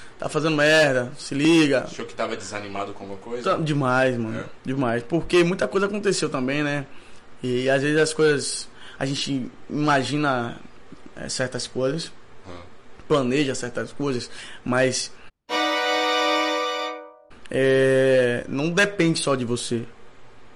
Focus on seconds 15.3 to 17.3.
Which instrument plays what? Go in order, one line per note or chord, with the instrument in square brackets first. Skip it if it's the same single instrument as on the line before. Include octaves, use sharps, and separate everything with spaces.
[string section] D#4 B4 D5 F#5 D6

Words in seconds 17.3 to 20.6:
é, não depende só de você.